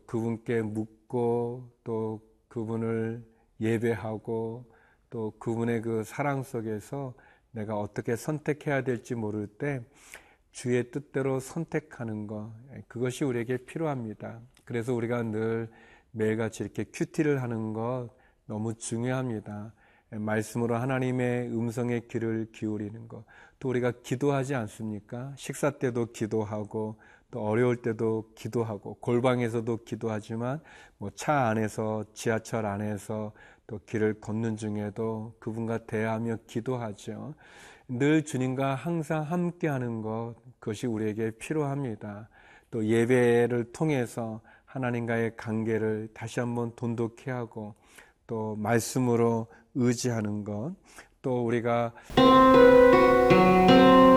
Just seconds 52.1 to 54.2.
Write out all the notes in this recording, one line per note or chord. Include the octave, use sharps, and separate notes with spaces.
C4
B4
F#4
F#3
C4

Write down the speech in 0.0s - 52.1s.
그분께 묻고 또 그분을 예배하고 또 그분의 그 사랑 속에서 내가 어떻게 선택해야 될지 모를 때 주의 뜻대로 선택하는 것 그것이 우리에게 필요합니다. 그래서 우리가 늘 매일같이 이렇게 큐티를 하는 것 너무 중요합니다. 말씀으로 하나님의 음성의 귀를 기울이는 것. 또 우리가 기도하지 않습니까? 식사 때도 기도하고 또 어려울 때도 기도하고 골방에서도 기도하지만 뭐차 안에서 지하철 안에서 또 길을 걷는 중에도 그분과 대하며 기도하죠. 늘 주님과 항상 함께 하는 것 그것이 우리에게 필요합니다. 또 예배를 통해서 하나님과의 관계를 다시 한번 돈독히 하고 또 말씀으로 의지하는 것, 또 우리가